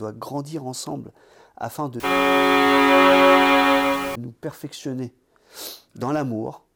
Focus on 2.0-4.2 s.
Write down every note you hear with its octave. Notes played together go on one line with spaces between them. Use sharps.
C#3 F#3